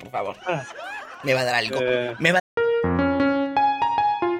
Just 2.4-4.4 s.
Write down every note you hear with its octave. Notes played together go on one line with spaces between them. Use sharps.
A#4
F2
C#4
C#4
G#5
A#5
G#5
F4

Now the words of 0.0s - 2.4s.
por favor. Ah. Me va a dar algo. Eh. Me va